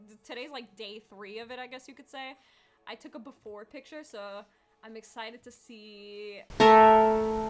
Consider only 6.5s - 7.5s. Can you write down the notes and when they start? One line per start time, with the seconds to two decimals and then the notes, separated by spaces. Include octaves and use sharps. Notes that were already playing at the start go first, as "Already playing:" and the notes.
6.60 A3 A4 A#4 E5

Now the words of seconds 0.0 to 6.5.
today's like day three of it, I guess you could say. I took a before picture, so I'm excited to see.